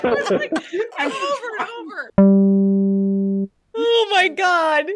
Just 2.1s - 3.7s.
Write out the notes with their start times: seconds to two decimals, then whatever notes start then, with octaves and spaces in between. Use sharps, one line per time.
2.18 G3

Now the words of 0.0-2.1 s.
Was like And over and over.